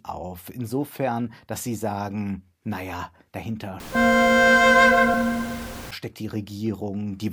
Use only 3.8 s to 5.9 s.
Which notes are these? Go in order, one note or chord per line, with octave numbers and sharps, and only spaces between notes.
A#3 C5 F5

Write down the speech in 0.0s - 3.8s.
auf. Insofern, dass sie sagen, naja, dahinter